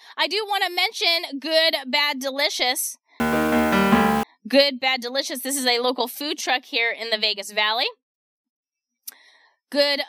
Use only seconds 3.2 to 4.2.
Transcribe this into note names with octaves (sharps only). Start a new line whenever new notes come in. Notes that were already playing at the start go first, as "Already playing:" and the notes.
Already playing: D#2
D#3
D#2
G3
D2